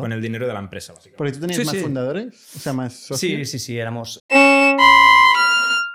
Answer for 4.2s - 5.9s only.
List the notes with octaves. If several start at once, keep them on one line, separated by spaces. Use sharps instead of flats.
C#4 E7
B5 C6
F6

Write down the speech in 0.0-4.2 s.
Con el dinero de la empresa, básicamente. Porque tú tenías Sí, más sí. fundadores, o sea, más socios. Sí, sí, sí, éramos.